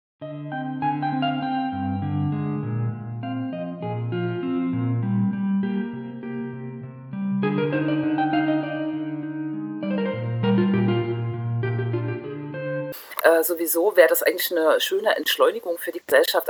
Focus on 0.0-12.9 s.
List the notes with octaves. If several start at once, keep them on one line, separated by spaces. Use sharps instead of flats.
D3 D#5
C4 G5
D3 G#5
G5
C4
F5
C4 G5
G2
D3
G#3
A#2
A#2
C4 F5
F3 D#5
A#2 G#4
F3 F4
C4
A#2
G3
G3
A#3 G4
C3
A#3 G4
C3
C3
G3
D3 G#4
A#4
D#4 C5
D5
D3
G5
D#4 F5
D#5
D#4 D5
D3
D#4
G#3
G3 D5
C5
A#4
C5
A#2
G3 A#4
F4
A#2 G4
F4
A#2
A#2
A#2 G4
G4
D4 F4
G4
D3 G#4
D3 C5